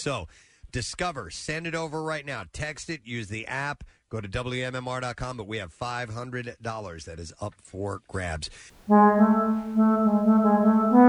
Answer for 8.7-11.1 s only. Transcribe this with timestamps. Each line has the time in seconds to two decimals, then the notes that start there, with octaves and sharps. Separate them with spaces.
8.88 G#3
9.17 A3
9.75 A3
10.04 G#3
10.23 A3
10.43 G#3
10.62 A3
10.90 B3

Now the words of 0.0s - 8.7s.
So discover, send it over right now. Text it, use the app, go to WMMR.com. But we have $500 that is up for grabs.